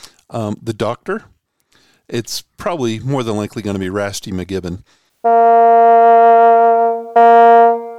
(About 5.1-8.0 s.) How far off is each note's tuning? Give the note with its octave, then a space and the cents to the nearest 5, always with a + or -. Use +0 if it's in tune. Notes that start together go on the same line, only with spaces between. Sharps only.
A#3 -15
A#3 -5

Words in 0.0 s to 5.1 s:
Um, the doctor. It's probably more than likely going to be Rasty McGibbon